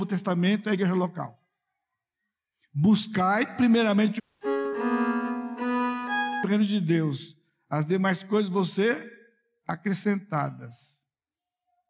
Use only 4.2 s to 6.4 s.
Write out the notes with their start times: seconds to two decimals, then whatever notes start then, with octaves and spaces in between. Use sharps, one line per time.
4.42 C#4 G#4
4.74 A#3 B3
5.57 B3 B4
6.09 G#5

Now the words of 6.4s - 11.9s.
o reino de Deus, as demais coisas vão ser acrescentadas.